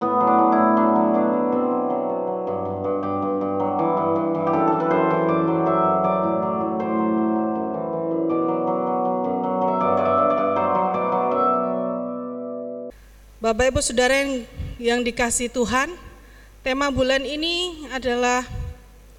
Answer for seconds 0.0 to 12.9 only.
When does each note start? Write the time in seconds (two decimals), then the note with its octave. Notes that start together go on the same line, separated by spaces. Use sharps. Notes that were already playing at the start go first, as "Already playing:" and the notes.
0.01 A2 B3
0.20 F#3
0.27 D4
0.39 A2
0.52 E4
0.58 A2
0.77 F#3 D4
0.96 F#3
1.14 B2 D4
1.33 F#3
1.52 B2 C4
1.71 F#3
1.90 F#3
2.09 B2
2.27 F#3
2.47 G2
2.65 G2
2.84 G2
3.03 G2 G4
3.22 G2
3.41 G2
3.60 F#3
3.79 E3
3.97 G2
4.16 G2
4.35 E3
4.47 G4
4.53 F#2 A4
4.68 E3 A4
4.80 B4
4.91 F#2 C5
5.10 E3
5.28 F#2 D5
5.48 F#3
5.66 F#3 E5
5.85 F#2
6.04 F#3 D5
6.23 A2
6.42 F#3
6.61 A2
6.79 A2 C5
6.98 F#3
7.18 F#3
7.35 F#3
7.55 F#2
7.74 E3
7.93 E3
8.11 F#2
8.29 B2 D5
8.48 F#3
8.67 F#3
8.87 F#3
9.05 F#3
9.24 F#2
9.43 F#3
9.61 F#3
9.68 E5
9.80 G2 D5
9.97 G2 D5
10.05 E5
10.18 G2
10.30 D5
10.37 G2
10.56 F#3 C5
10.75 F#3
10.94 B2 D5
11.12 F#3
11.31 F#2 E5